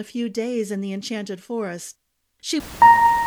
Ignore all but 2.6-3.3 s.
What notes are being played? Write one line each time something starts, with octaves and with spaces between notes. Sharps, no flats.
A#5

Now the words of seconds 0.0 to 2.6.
few days in the enchanted forest. She